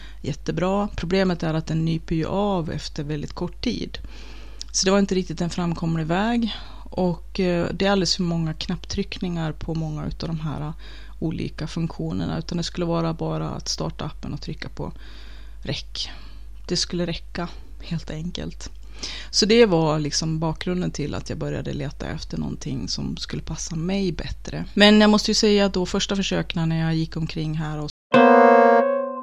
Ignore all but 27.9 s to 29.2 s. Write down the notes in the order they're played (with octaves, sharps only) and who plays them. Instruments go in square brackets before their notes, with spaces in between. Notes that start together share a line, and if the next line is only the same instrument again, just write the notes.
[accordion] A#3 [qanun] B3 [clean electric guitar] C5 [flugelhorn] C#5